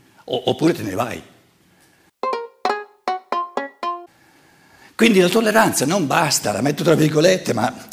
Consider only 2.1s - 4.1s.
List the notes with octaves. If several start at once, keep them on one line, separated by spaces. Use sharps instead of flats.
C5
A#4
F#4
G#4
F#4
F4
C#4
F4